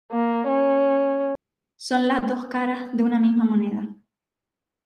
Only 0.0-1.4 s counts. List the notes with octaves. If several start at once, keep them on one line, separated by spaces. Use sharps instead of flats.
A#3
C#4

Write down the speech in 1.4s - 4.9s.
Son las dos caras de una misma moneda.